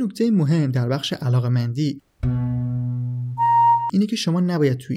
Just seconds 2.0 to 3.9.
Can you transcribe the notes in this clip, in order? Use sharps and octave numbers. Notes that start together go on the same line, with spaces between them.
B2
A#5